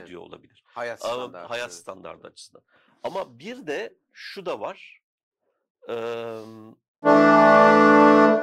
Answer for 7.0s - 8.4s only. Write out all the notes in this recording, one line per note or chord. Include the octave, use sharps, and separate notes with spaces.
E3 A3 D4